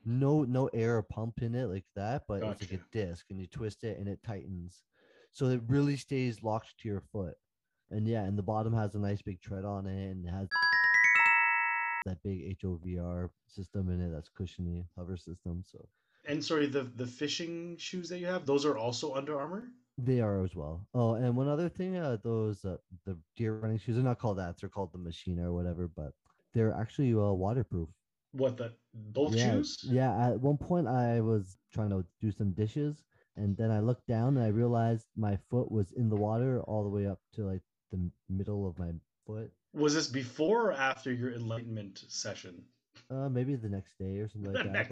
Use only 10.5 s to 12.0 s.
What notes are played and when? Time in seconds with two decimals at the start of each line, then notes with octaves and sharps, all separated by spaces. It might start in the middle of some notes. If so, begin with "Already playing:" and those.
10.51 B5 E6 G#6
10.63 G#6
10.73 A#6
10.84 A#6
10.94 B6
11.04 C#7
11.15 E6 E7
11.19 A#5
11.26 E7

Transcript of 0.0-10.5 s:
No, no air pump in it like that, but it's like a disc, and you twist it and it tightens, so it really stays locked to your foot. And yeah, and the bottom has a nice big tread on it, and it has